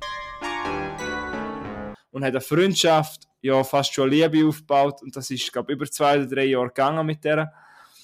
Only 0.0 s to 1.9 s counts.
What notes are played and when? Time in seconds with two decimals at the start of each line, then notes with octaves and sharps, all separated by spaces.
0.02 D5 C6 G#6 A#6
0.41 D4 F4 G#5 A#5 C#6 D6
0.65 D#2 E3 G3 D4 G4 G#5
0.98 D2 F#4 B4 B6
1.32 D#3 A3 C#4
1.60 D2 G#2